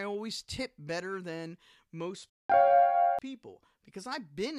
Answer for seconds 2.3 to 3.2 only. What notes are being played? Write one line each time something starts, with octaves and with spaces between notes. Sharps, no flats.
C#5 F5 G5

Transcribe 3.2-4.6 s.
people because I've been